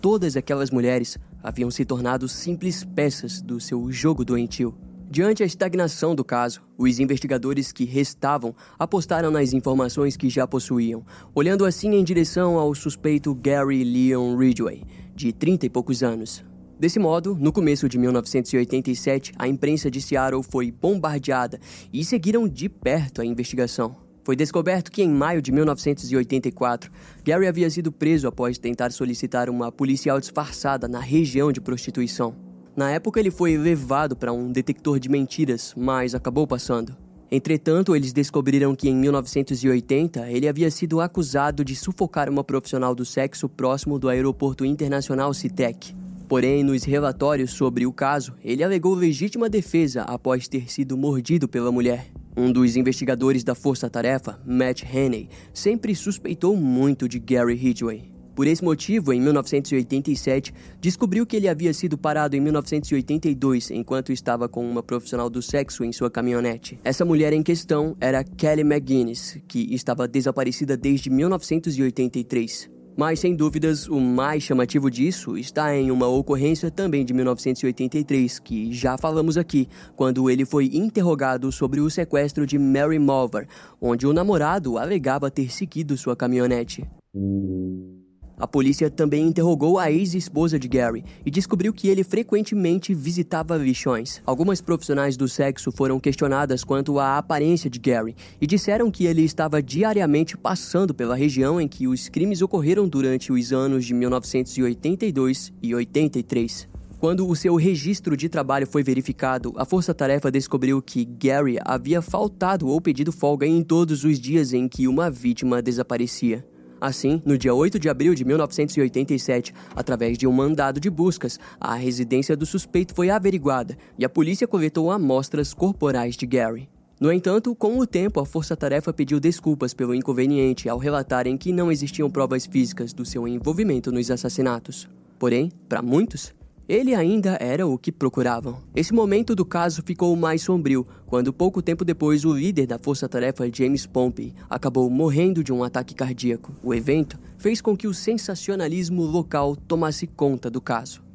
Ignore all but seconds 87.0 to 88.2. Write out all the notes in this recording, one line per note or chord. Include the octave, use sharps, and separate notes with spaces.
G2
F#2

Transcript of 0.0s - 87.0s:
Todas aquelas mulheres haviam se tornado simples peças do seu jogo doentio. Diante a estagnação do caso, os investigadores que restavam apostaram nas informações que já possuíam, olhando assim em direção ao suspeito Gary Leon Ridgway, de 30 e poucos anos. Desse modo, no começo de 1987, a imprensa de Seattle foi bombardeada e seguiram de perto a investigação. Foi descoberto que em maio de 1984, Gary havia sido preso após tentar solicitar uma policial disfarçada na região de prostituição. Na época, ele foi levado para um detector de mentiras, mas acabou passando. Entretanto, eles descobriram que em 1980 ele havia sido acusado de sufocar uma profissional do sexo próximo do aeroporto internacional Citec. Porém, nos relatórios sobre o caso, ele alegou legítima defesa após ter sido mordido pela mulher. Um dos investigadores da Força Tarefa, Matt Haney, sempre suspeitou muito de Gary Ridgway. Por esse motivo, em 1987, descobriu que ele havia sido parado em 1982 enquanto estava com uma profissional do sexo em sua caminhonete. Essa mulher em questão era Kelly McGuinness, que estava desaparecida desde 1983. Mas, sem dúvidas, o mais chamativo disso está em uma ocorrência também de 1983, que já falamos aqui, quando ele foi interrogado sobre o sequestro de Mary Mulver, onde o namorado alegava ter seguido sua caminhonete.